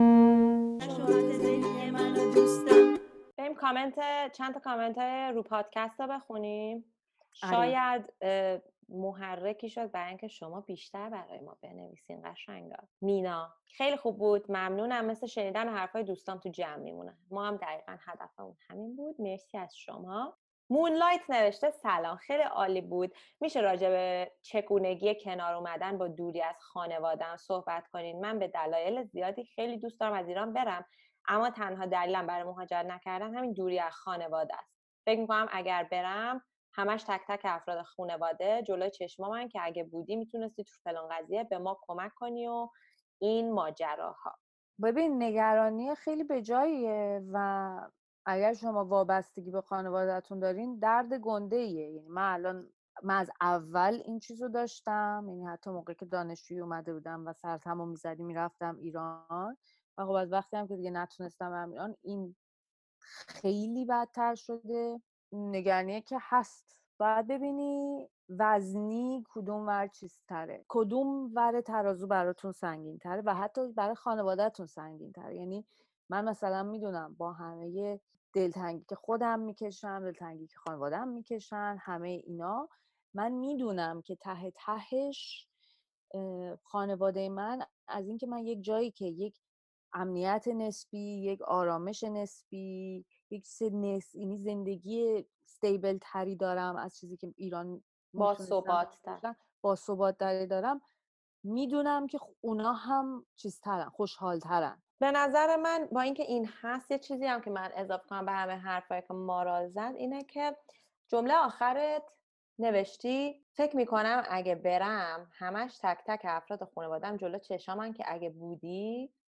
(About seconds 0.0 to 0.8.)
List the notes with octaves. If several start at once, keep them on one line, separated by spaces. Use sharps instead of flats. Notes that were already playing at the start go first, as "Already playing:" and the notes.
Already playing: A#3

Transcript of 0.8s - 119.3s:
دوستم. بریم کامنت چند تا کامنت رو پادکست رو بخونیم. آره. شاید محرکی شد برای اینکه شما بیشتر برای ما بنویسین قشنگا. مینا خیلی خوب بود. ممنونم. مثل شنیدن حرفای دوستان تو جمع میمونه ما هم دقیقا هدفمون همین بود. مرسی از شما. مونلایت نوشته سلام خیلی عالی بود. میشه راجع به چگونگی کنار اومدن با دوری از خانوادم صحبت کنین. من به دلایل زیادی خیلی دوست دارم از ایران برم اما تنها دلیلم برای مهاجرت نکردن همین دوری از خانواده است. فکر می‌کنم اگر برم همش تک تک افراد خانواده جلوی چشما من که اگه بودی می‌تونستی تو فلان قضیه به ما کمک کنی و این ماجراها. ببین نگرانی خیلی به جاییه و اگر شما وابستگی به خانوادهتون دارین درد گنده ایه یعنی من الان من از اول این چیز رو داشتم یعنی حتی موقعی که دانشجویی اومده بودم و سرتمو می‌زدی می‌رفتم ایران. و خب از وقتی هم که دیگه نتونستم برم ایران این خیلی بدتر شده. نگرانیه که هست. باید ببینی وزنی کدوم ور چیزتره. کدوم ور ترازو براتون سنگین تره و حتی برای خانوادهتون سنگین تره یعنی من مثلا می‌دونم با همه دلتنگی که خودم می‌کشم دلتنگی که خانوادم می‌کشن همه اینا من می‌دونم که ته تهش خانواده من از اینکه من یک جایی که یک امنیت نسبی یک آرامش نسبی یک نس... یعنی زندگی ستیبل تری دارم از چیزی که ایران با. داشتم. با ثبات دارم می‌دونم که اونا هم چیزترن خوشحالترن به نظر من با اینکه این هست یه چیزی هم که من اضافه کنم به همه حرفایی که مارال زد اینه که جمله آخرت نوشتی فکر می‌کنم اگه برم همش تک تک افراد خانوادم جلو چشامن که اگه بودی